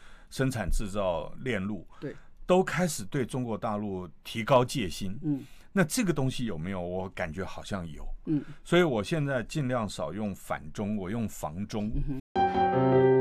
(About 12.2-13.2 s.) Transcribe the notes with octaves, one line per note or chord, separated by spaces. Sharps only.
F#3 G5
F#3 G5
C3
C3 G4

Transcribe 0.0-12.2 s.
生产制造链路，对，都开始对中国大陆提高戒心。嗯。那这个东西有没有？我感觉好像有，嗯，所以我现在尽量少用反中，我用防中。